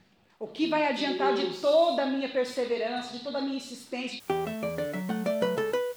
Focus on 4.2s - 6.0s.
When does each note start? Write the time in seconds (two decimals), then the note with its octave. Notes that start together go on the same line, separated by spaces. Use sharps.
4.30 E2 G4
4.47 A3 E5
4.62 E2 D5
4.78 D3 D5
4.93 F#3 E5
5.09 A3 F#5
5.26 A3 D5
5.41 F#3 B4
5.57 C#2 A4
5.73 B4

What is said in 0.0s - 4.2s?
O que vai adiantar de toda a minha perseverança, de toda a minha insistência, de